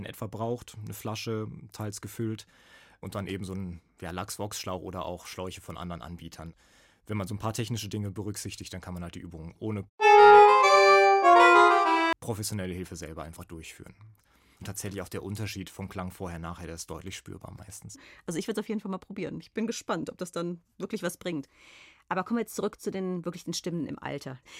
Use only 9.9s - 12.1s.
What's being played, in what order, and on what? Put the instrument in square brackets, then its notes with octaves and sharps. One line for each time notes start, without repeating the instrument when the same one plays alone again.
[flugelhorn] G#4 [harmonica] A4
[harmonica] A#4
B4
C5
[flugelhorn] G4 [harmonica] D5
[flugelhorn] F4 [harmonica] C#5
[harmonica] A#4
B4
G#4
G4
E4